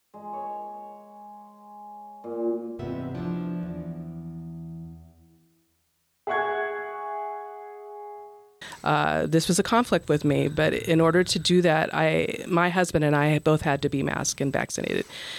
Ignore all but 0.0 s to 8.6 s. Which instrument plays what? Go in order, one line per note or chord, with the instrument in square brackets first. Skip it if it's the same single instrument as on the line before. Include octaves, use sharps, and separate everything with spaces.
[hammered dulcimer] G#3
C#5
A#2
[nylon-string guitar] E2 G#2 C3 B3 E5
F3 D4 E4
E2
[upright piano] G#4 E5 F#5 C#6 F#6 G#6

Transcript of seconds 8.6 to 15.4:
Uh, this was a conflict with me, but in order to do that, I, my husband and I both had to be masked and vaccinated.